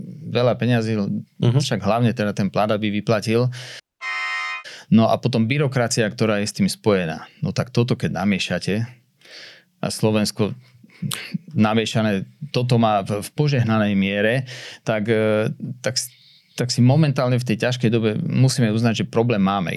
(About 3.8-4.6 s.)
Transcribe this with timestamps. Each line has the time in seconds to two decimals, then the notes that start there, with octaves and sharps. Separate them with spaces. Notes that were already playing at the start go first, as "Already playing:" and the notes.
4.02 A3 F#4 D#5 A#5 C6 D#6